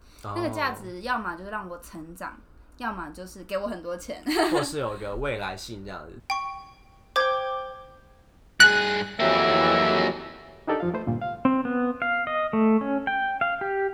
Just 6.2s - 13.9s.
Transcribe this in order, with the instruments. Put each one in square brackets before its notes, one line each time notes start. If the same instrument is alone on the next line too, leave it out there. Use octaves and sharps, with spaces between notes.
[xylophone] G5 C#6
[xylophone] C5 G#6 [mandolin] G5 D6
[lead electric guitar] G2 G#4 [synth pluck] F#6
[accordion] F2 E3 F#3 [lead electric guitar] A#3 G4 [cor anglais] E5
[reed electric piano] D4 D#4 G4 A4 A#4 D5
F2 F3 F4 F5
A3 B4 C5
C#2 G2 A#2 D3
F5
[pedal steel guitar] C4
B3
F5
D#5
A3
C#4
G5
F5
G4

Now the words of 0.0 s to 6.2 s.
那个价值要么就是让我成长，要么就是给我很多钱， 或是有一个未来性这样子。